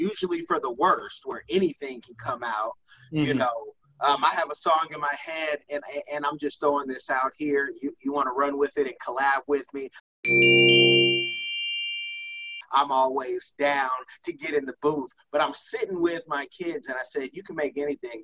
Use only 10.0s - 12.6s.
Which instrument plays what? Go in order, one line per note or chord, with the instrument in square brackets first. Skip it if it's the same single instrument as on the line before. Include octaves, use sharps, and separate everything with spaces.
[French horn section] C3 G3 A#3 F4 [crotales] D7
[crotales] F7
F7
G7
F7
F7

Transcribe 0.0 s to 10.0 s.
usually for the worst, where anything can come out. Mm-hmm. You know, um, I have a song in my head, and and I'm just throwing this out here. You you want to run with it and collab with me?